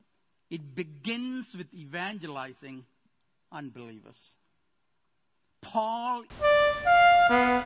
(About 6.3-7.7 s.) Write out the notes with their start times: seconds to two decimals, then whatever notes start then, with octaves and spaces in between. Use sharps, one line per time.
6.42 D5
6.86 F5
7.30 B3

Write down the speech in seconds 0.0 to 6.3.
it begins with evangelizing unbelievers. Paul